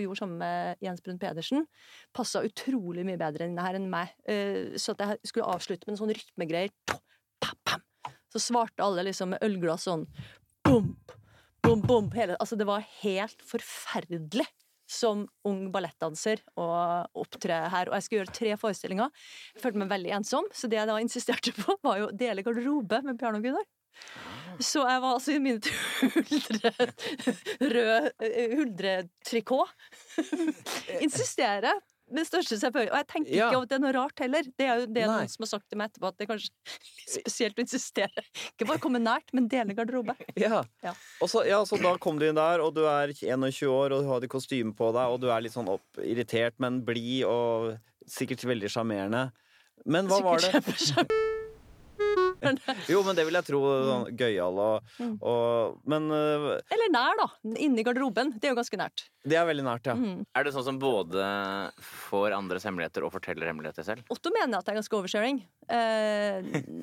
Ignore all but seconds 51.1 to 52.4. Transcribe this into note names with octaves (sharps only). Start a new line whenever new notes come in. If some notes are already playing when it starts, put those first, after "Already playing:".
Already playing: A4
G#4
F#4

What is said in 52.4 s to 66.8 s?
Jo, men det vil jeg tro. Sånn gøyal og, Mm. og Men øh, Eller nær, da. Inni garderoben. Det er jo ganske nært. det er veldig nært, ja. Mm. Er det sånn som både får andres hemmeligheter og forteller hemmeligheter selv? Otto mener at det er ganske oversharing. Eh,